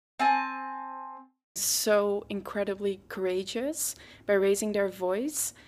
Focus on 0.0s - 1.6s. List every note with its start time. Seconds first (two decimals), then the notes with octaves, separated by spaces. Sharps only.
0.19 C4 G#5 A5